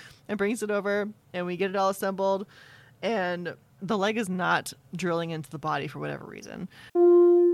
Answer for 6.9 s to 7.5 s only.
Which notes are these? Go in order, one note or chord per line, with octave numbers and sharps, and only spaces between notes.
F4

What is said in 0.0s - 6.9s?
and brings it over, and we get it all assembled. And the leg is not drilling into the body for whatever reason.